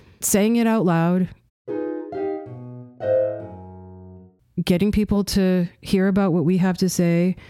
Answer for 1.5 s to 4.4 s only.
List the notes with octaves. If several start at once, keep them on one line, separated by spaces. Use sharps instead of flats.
D#4 F4 G#4 B4
D#4 G4 F5
B2
A2 C5 D#5 E5 F#5
F#2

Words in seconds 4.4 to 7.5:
getting people to hear about what we have to say.